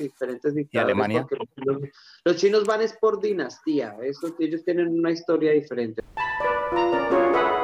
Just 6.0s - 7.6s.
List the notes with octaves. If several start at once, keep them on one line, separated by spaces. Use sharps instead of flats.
A5 B5
B4 D5
F4 A#5
C#4 A#4 D5
C#4 D4 F4 F#4 G#4 C#5
G#4 A4 B4 E5 F#5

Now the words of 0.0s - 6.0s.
Diferentes dictaduras. ¿Y Alemania? Los, chinos van es por dinastía, eso, ellos tienen una historia diferente.